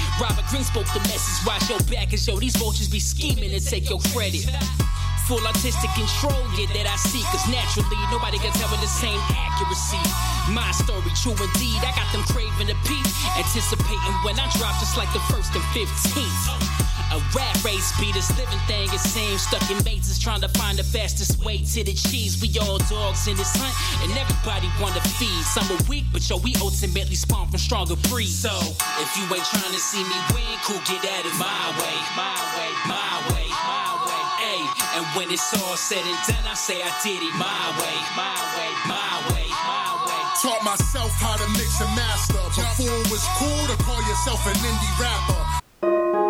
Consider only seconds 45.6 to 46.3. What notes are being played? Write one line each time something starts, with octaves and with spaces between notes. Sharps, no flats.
F4 D#5
G#4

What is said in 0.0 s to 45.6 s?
Robert Greene spoke the message. Watch your back and show these vultures be scheming and take your credit. Full artistic control, yeah, that I see. Cause naturally, nobody can tell with the same accuracy. My story, true indeed. I got them craving a peep. Anticipating when I drop, just like the first and 15th. A rat race be this living thing, it seems. Stuck in mazes trying to find the fastest way to the cheese. We all dogs in this hunt, and everybody wanna feed. Some are weak, but yo, we ultimately spawn from stronger breeds. So, if you ain't trying to see me win, cool, get at it my way, my way, my way, my way. Hey, and when it's all said and done, I say I did it my way, my way, my way, my way. Taught myself how to mix and master. Before it was cool to call yourself an indie rapper.